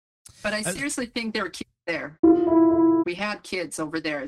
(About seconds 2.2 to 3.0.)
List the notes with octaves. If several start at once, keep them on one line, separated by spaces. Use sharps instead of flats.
F4
E4
E4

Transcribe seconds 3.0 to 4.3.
We had kids over there.